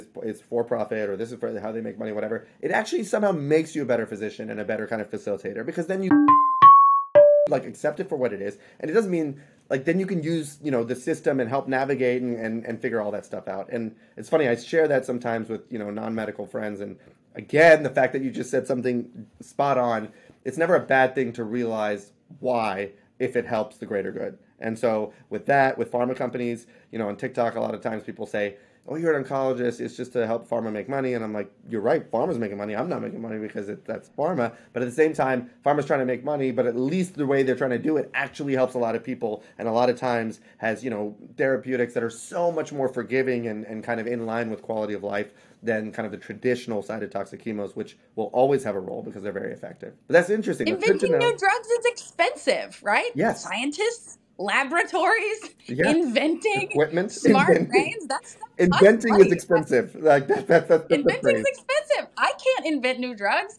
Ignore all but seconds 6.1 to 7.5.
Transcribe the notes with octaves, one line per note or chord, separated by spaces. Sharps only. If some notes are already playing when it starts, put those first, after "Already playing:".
D4
C6
C#6
D5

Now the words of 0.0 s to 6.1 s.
is it's for profit or this is for how they make money whatever it actually somehow makes you a better physician and a better kind of facilitator because then you